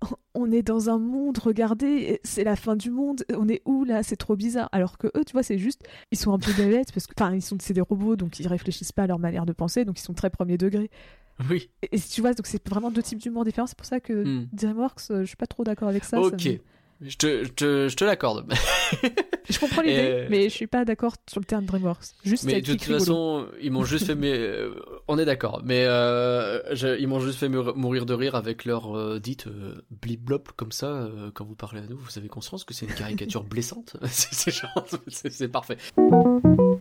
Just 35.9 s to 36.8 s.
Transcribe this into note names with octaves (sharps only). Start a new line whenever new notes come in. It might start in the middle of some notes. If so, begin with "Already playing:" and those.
A#3 D#4 F#4
F3 B3 A#4 F#5
B3
F2 B2 F3 D#4
F#3 B4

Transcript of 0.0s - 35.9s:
On est dans un monde, regardez, c'est la fin du monde. On est où là? C'est trop bizarre. Alors que eux, tu vois, c'est juste, ils sont un peu bébêtes parce que, enfin, ils sont, c'est des robots, donc ils réfléchissent pas à leur manière de penser, donc ils sont très premier degré. oui, Et, et tu vois, donc c'est vraiment deux types d'humour différents. C'est pour ça que Hmm. DreamWorks, euh, je suis pas trop d'accord avec ça. ça ok. me- Je te, je te, je te l'accorde. Je comprends l'idée, Et- mais je suis pas d'accord sur le terme DreamWorks. Juste Mais de toute rigolo. façon, ils m'ont juste fait, mais euh, on est d'accord. Mais euh, je- ils m'ont juste fait mou- mourir de rire avec leur euh, dite euh, blip blop comme ça euh, quand vous parlez à nous. Vous avez conscience que c'est une caricature blessante? C'est parfait.